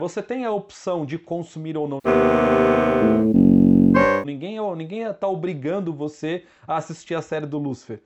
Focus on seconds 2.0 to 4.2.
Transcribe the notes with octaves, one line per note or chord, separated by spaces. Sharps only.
D#2 C3 B3
A2
F#1
G2 C5 C#5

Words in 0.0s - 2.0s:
Você tem a opção de consumir ou não.